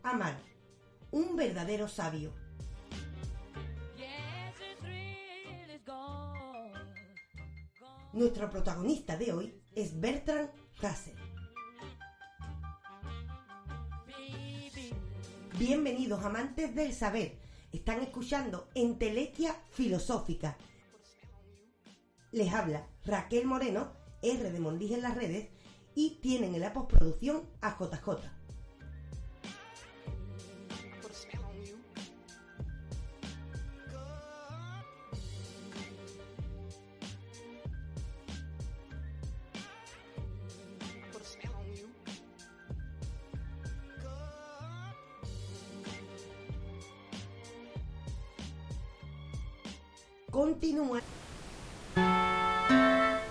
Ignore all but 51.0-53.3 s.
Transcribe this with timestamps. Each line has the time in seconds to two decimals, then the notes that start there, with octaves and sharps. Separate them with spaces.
51.97 F#3 A4 A5
52.69 C4 C#5 E5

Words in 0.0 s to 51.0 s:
a amar. Un verdadero sabio. Nuestro protagonista de hoy es Bertrand Russell. Bienvenidos amantes del saber. Están escuchando Entelequia Filosófica. Les habla Raquel Moreno, R de Mondis en las redes, y tienen en la postproducción a JJ. Continúa